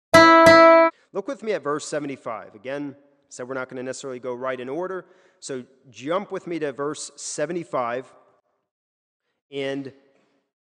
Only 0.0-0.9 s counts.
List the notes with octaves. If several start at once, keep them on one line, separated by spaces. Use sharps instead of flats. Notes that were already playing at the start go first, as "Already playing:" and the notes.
E4 E5
E4 E5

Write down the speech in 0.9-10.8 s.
Look with me at verse 75. Again, said we're not going to necessarily go right in order, so jump with me to verse 75, and